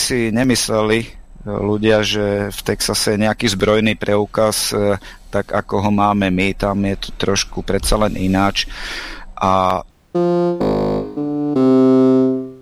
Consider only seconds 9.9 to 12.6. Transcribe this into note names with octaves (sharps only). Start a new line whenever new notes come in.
F3
G#1
D3
C3